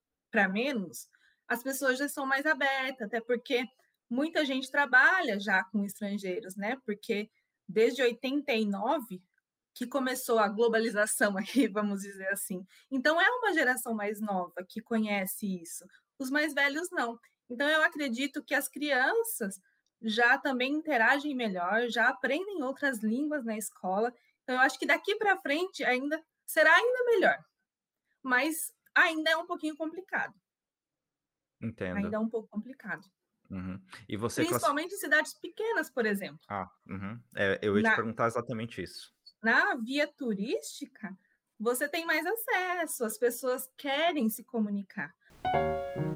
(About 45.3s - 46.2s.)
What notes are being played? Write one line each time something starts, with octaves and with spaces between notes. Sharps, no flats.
F#5
D#2 C#5 F5
D#3 F#3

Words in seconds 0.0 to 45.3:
para menos, as pessoas já são mais abertas, até porque muita gente trabalha já com estrangeiros, né? Porque desde 89 que começou a globalização aqui, vamos dizer assim. Então é uma geração mais nova que conhece isso. Os mais velhos não. Então eu acredito que as crianças já também interagem melhor, já aprendem outras línguas na escola. Então eu acho que daqui para frente ainda será ainda melhor. Mas ainda é um pouquinho complicado. Entendo. Ainda é um pouco complicado. Uhum. E você Principalmente em cidades pequenas, por exemplo. Ah, uhum. é, eu ia na, te perguntar exatamente isso. Na via turística, você tem mais acesso, as pessoas querem se comunicar.